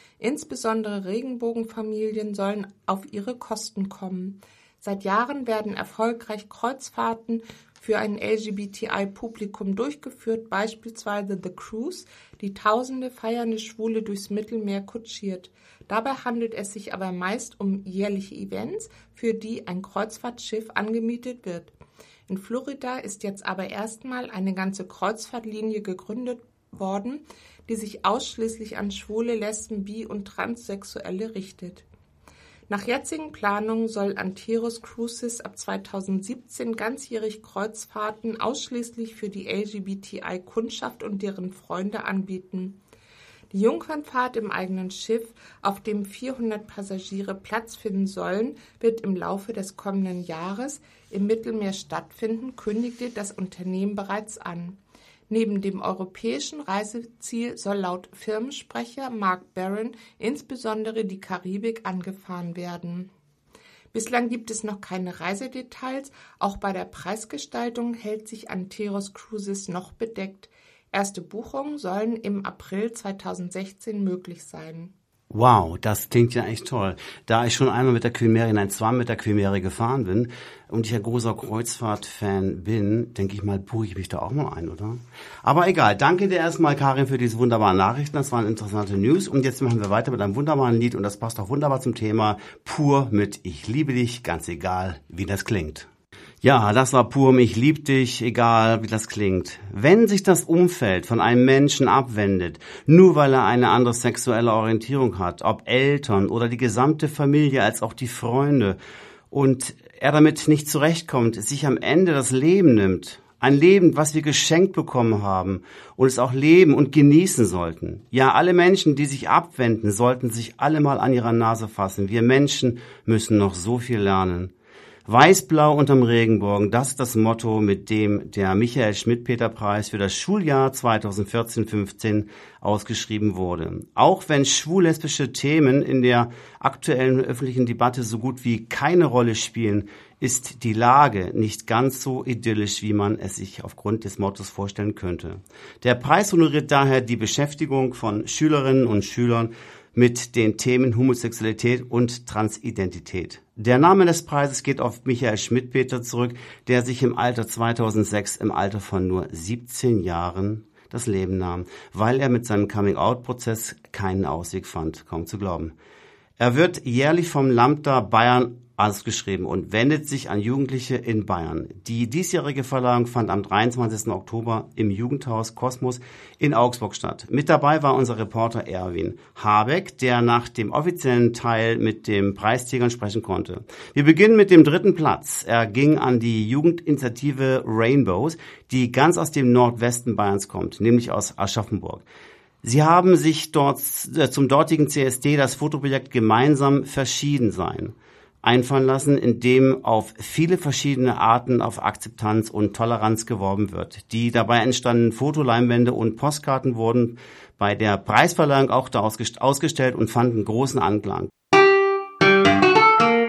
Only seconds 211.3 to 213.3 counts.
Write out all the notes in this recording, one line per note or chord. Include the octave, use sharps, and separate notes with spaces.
G4
G3
G2
F#4
A4
A#3